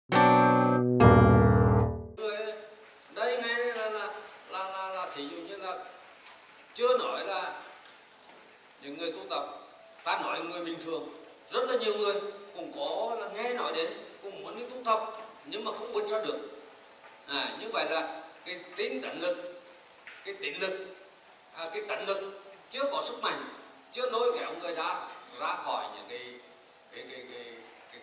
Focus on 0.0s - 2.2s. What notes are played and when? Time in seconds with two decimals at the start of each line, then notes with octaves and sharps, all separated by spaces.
0.12 B2 F#3 C4 D4
1.00 D#1 G2 A#3